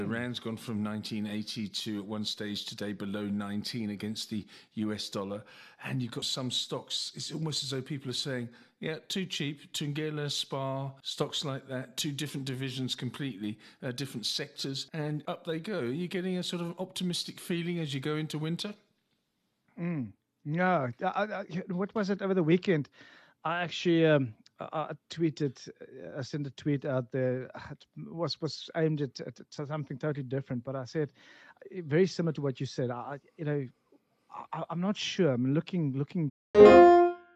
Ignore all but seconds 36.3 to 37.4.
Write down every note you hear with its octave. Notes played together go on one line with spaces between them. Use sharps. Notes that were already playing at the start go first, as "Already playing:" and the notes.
G#3
C4
F4